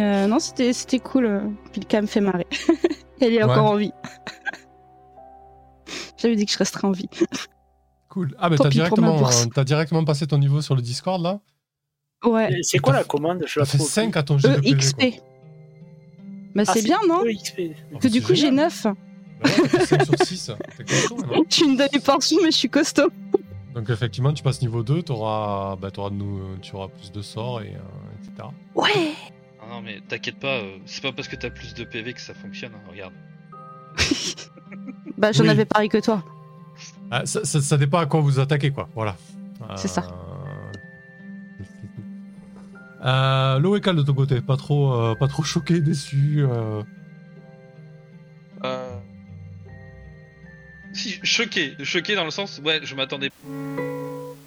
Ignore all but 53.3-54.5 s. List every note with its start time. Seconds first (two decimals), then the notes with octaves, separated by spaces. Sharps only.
53.42 D3 C#4
53.78 B4